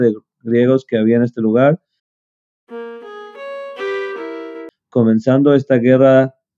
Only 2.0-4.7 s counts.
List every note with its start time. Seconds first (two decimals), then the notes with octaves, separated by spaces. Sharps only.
2.69 A#3
3.04 G#4
3.37 C#5
3.76 G4 B4
4.15 E4 A#4